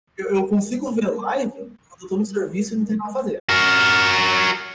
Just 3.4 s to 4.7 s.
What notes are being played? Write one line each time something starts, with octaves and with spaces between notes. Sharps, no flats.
F#4 A#4